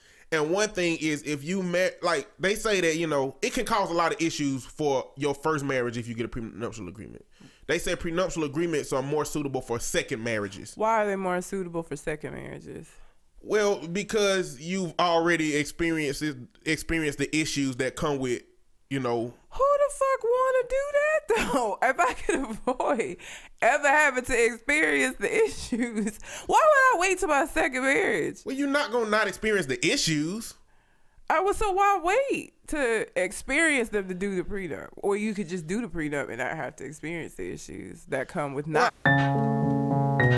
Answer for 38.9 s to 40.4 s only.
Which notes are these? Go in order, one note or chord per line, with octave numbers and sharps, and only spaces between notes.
C#3 A6
A3
C#3
C#3
B2 A#6